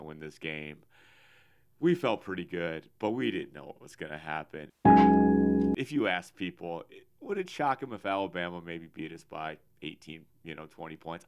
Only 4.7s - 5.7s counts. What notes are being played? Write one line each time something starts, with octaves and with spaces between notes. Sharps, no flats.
C#2 C#3 F#3 D#4 G#5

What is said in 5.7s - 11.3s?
If you ask people, would it shock them if Alabama maybe beat us by 18, you know, 20 points?